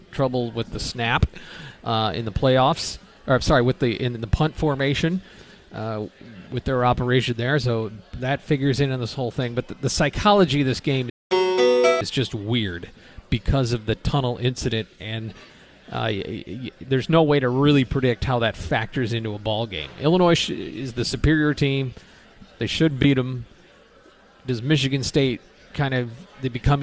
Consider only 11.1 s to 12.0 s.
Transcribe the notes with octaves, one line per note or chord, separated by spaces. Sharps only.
F#3
B3
E4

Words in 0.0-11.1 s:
trouble with the snap uh, in the playoffs. Or I'm sorry, with the in the punt formation. Uh, with their operation there, so that figures in on this whole thing. But the, the psychology of this game